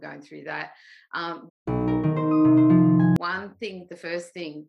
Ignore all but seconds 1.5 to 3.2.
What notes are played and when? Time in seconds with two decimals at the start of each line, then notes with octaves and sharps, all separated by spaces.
1.67 B1
1.88 A#4
2.03 D#3
2.16 C5
2.31 D#6
2.44 C3
2.57 C5
2.70 F3
2.99 G#5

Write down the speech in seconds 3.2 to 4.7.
one thing, the first thing